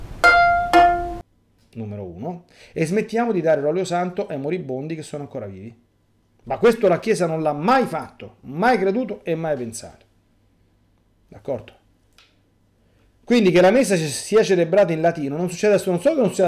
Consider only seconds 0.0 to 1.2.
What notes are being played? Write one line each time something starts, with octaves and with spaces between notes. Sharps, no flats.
F5
F4